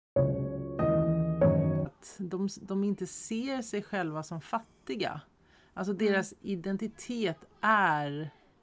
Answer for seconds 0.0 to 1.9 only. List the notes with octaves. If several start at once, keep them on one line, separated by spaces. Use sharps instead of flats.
C#2 C#3 F#3 C#5
D#2 C#3 E3 D#5
F#2 D#3 F#3 C#5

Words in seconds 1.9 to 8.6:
att de, de inte ser sig själva som fattiga. Alltså mm. deras identitet är